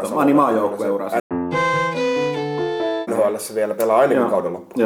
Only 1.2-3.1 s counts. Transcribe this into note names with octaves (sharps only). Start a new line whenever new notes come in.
F2
E3 C5
E3
C4 B4
D3
D3 A4
F4
E4